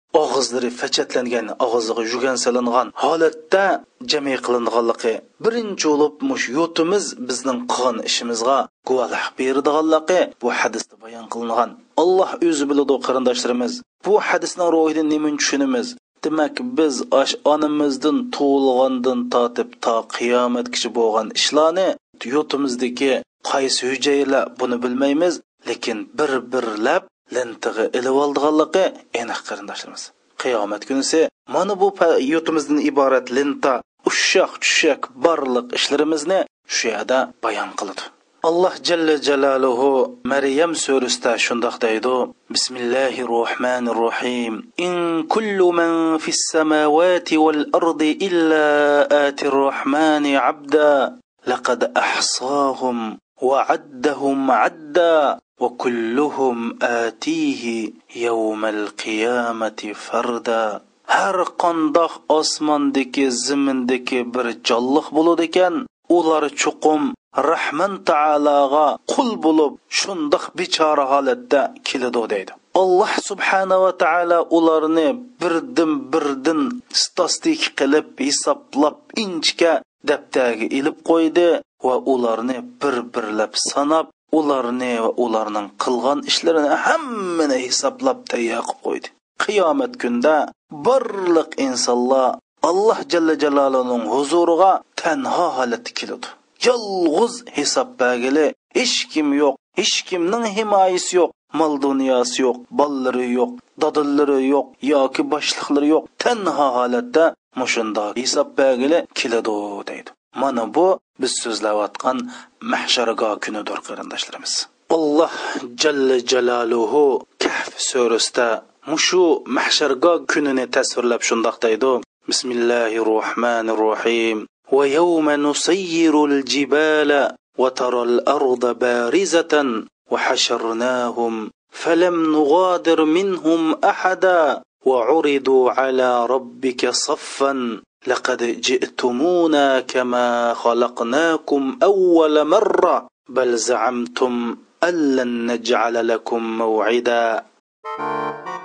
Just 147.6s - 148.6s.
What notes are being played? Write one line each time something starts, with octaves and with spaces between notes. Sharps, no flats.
A4 D#5 C6
D3 A3 D4 F4 A#4 G5
F3 F#4 A#5 B5 D6